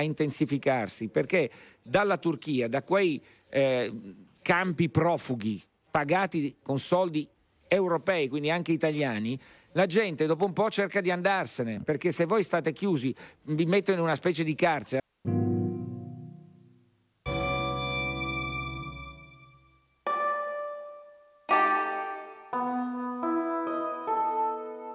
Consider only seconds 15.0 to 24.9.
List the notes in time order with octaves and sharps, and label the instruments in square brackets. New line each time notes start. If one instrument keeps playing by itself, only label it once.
[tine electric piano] G#2 B2 D#3 F#3 B3 F4
[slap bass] C2 D3 F3 [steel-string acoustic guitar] B3 C#4 E4 [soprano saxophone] D6
[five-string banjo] D5
D#4 G4 A4
[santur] B3
E4
D#5
A4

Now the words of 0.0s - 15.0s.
intensificarsi perché dalla Turchia, da quei eh, campi profughi pagati con soldi europei, quindi anche italiani, la gente dopo un po' cerca di andarsene, perché se voi state chiusi, vi mettono in una specie di carcere,